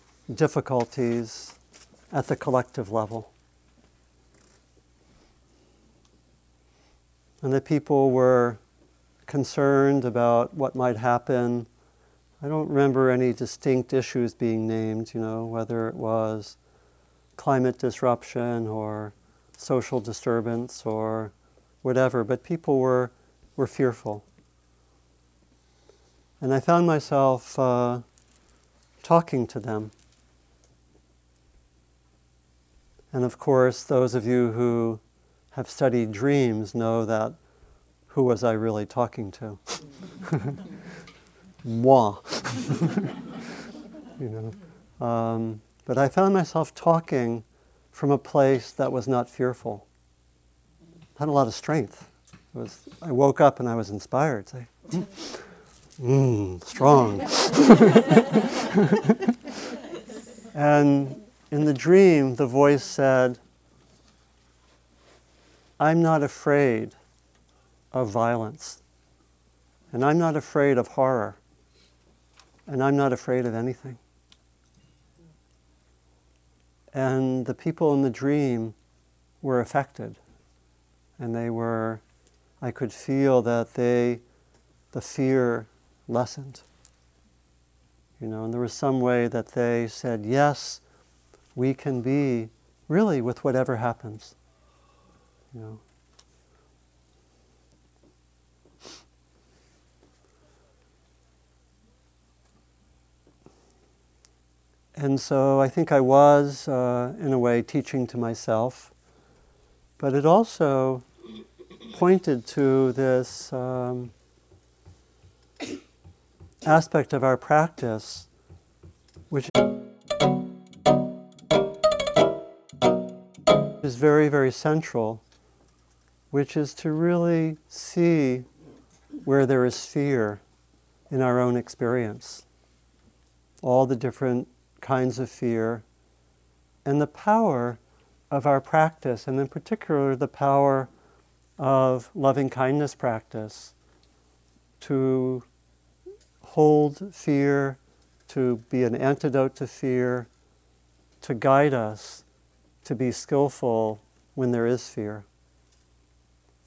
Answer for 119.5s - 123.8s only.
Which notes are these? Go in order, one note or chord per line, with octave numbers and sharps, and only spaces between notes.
B2 G#3 C#4 C#5
D5
D3 F#3 B3 C#5
D3 F#3 B3 D#4 D5
D#3 G3 A#3 C#5
D#5
D5
C#5
D5
D#3 G3 A#3 C#4 E4 E5
B2 F#3 A#3 D#4
D3 F3 G#3 C4 E4 D#5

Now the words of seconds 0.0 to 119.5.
difficulties at the collective level. And the people were concerned about what might happen I don't remember any distinct issues being named, you know, whether it was climate disruption or social disturbance or whatever, but people were, were fearful. And I found myself uh, talking to them. And of course, those of you who have studied dreams know that who was I really talking to? moi. you know. Um, but I found myself talking from a place that was not fearful. I had a lot of strength. It Was, I woke up and I was inspired. Say, mm, mm strong. and in the dream, the voice said, I'm not afraid of violence, and I'm not afraid of horror and I'm not afraid of anything. And the people in the dream were affected, and they were, I could feel that they, the fear lessened. You know, and there was some way that they said, yes, we can be really with whatever happens. You know, And so I think I was, uh, in a way, teaching to myself. But it also pointed to this um, aspect of our practice, which